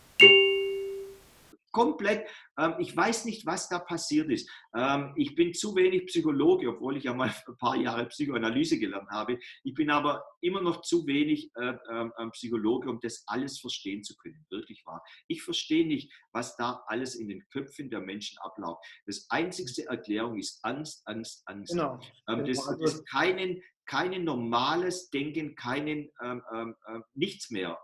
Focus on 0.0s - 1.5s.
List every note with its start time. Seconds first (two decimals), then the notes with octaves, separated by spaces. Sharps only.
0.20 G4 C#7 F7